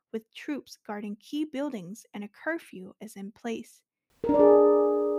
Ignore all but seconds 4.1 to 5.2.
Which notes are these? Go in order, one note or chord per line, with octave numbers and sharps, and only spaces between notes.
A#4
D4
D5
G#4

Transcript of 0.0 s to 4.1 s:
with troops guarding key buildings and a curfew is in place